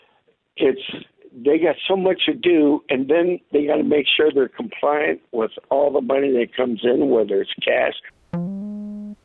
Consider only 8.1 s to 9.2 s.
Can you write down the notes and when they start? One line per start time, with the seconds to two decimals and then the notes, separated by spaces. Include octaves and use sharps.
8.33 F3
8.47 G3
8.62 G#3